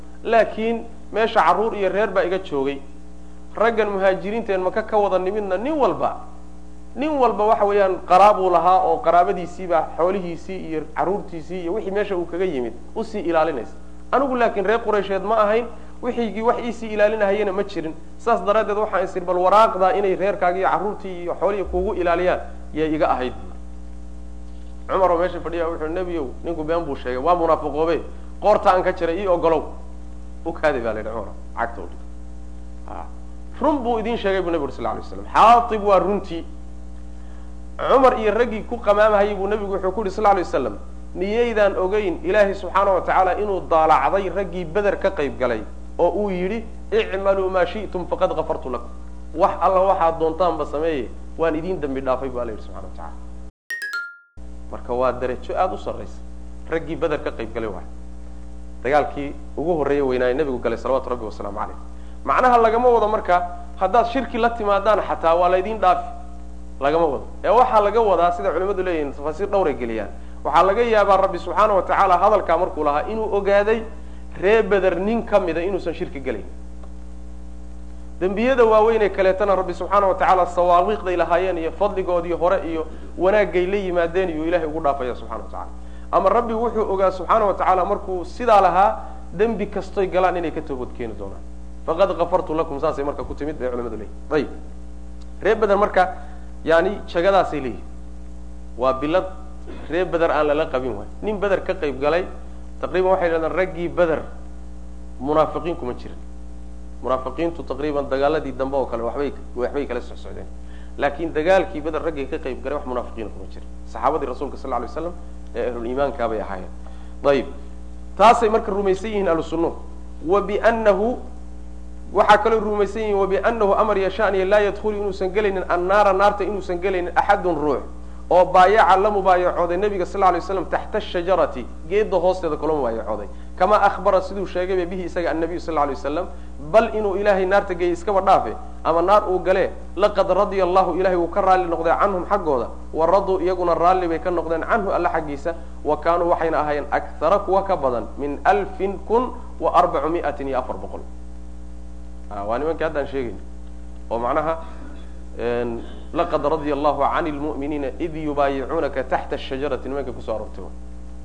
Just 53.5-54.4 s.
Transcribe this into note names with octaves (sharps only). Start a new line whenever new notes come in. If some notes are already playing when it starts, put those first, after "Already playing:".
A#6
G#6
F6